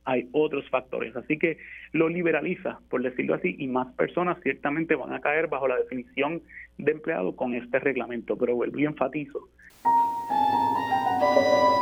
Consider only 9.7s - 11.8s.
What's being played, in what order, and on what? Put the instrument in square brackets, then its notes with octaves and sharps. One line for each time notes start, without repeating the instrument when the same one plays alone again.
[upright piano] A#5
[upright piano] G#5 [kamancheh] A5
[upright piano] A#5
[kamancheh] A#5 [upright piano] B5
[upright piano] G5
F#5
[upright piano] D5 [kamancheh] B5
[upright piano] C#5
D5